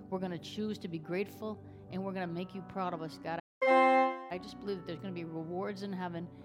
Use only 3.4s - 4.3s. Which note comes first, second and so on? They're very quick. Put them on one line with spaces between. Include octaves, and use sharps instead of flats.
C5 C4 F4